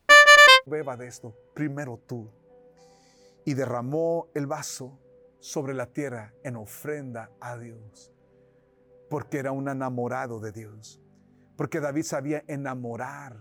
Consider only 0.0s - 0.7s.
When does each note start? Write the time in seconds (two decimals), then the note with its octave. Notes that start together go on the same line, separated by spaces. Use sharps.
0.10 D5
0.26 D5
0.37 D5
0.47 C5